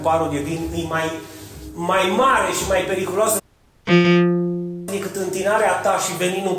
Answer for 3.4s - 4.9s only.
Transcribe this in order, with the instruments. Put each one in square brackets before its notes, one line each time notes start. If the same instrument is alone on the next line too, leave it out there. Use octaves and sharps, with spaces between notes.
[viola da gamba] F3